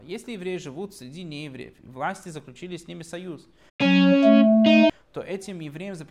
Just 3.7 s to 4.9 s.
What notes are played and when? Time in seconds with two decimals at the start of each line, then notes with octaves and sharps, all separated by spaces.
3.82 F#3 C#4
4.24 A3
4.66 D#4